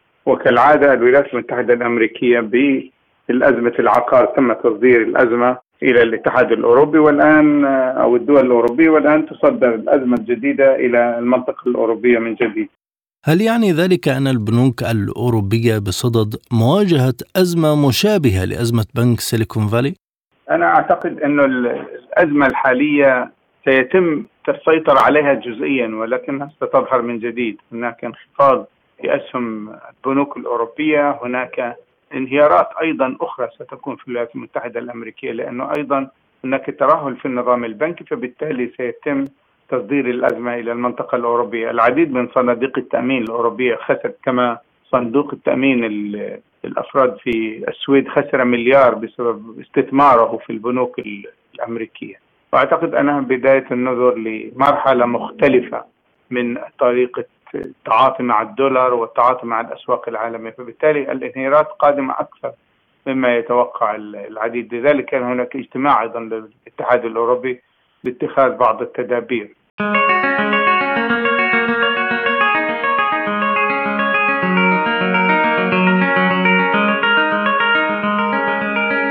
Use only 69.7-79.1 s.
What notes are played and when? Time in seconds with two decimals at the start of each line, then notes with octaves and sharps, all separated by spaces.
69.80 G#3
69.95 C#5
70.09 F#4
70.23 C#4
70.38 G#3
70.53 C#5
70.67 F#4
70.81 C#4
70.96 A#3
71.10 A#3
71.25 C#5
71.39 F#4
71.53 A#3
71.68 A#3
71.83 C#5
71.97 F#4
72.11 A#3
72.26 C#5
72.41 G#4
72.55 D#4
72.69 A#3
72.84 C#5
72.99 G#4
73.12 D#4
73.27 G#3
73.42 C#5
73.56 G#4
73.70 C#4
73.85 G#3
73.99 C#5
74.14 G#4
74.28 C#4
74.43 F#3
74.57 A#4
74.71 D#4
74.86 A#3
75.01 F#3
75.14 A#4
75.29 D#4
75.44 A#3
75.58 F#3
75.72 F#3
75.87 A#4
76.01 C#4
76.16 F#3
76.30 F#3
76.45 A#4
76.59 C#4
76.74 G#3
76.88 C#5
77.03 A#4
77.17 D#4
77.32 G#3
77.46 C#5
77.60 A#4
77.75 D#4
77.89 G#3
78.03 G#3
78.19 A#4
78.33 C#4
78.48 G#3
78.61 G#3
78.76 A#4
78.91 C#4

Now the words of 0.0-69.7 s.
وكالعادة الولايات المتحدة الأمريكية بالأزمة العقار تم تصدير الأزمة إلى الاتحاد الأوروبي والآن أو الدول الأوروبية والآن تصدر الأزمة الجديدة إلى المنطقة الأوروبية من جديد. هل يعني ذلك أن البنوك الأوروبية بصدد مواجهة أزمة مشابهة لأزمة بنك سيليكون فالي؟ أنا أعتقد انه الأزمة الحالية سيتم السيطرة عليها جزئيا ولكنها ستظهر من جديد، هناك انخفاض في أسهم البنوك الأوروبية، هناك انهيارات أيضا أخرى ستكون في الولايات المتحدة الأمريكية لأنه أيضا هناك ترهل في النظام البنكي فبالتالي سيتم تصدير الأزمة إلى المنطقة الأوروبية، العديد من صناديق التأمين الأوروبية خسرت كما صندوق التأمين الأفراد في السويد خسر مليار بسبب استثماره في البنوك الأمريكية. وأعتقد أنها بداية النظر لمرحلة مختلفة من طريقة التعاطي مع الدولار والتعاطي مع الأسواق العالمية. فبالتالي الانهيارات قادمة أكثر مما يتوقع العديد. لذلك كان هناك اجتماع أيضا للاتحاد الأوروبي لاتخاذ بعض التدابير.